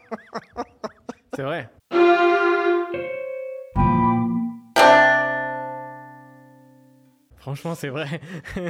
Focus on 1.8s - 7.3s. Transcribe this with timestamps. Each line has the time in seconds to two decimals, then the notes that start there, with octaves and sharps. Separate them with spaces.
1.92 F4 G4
2.94 C5 C#5
3.76 A#2 E3 F3 A#3 G5 B5 D6
4.76 C3 C4 D4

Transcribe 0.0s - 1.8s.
c'est vrai.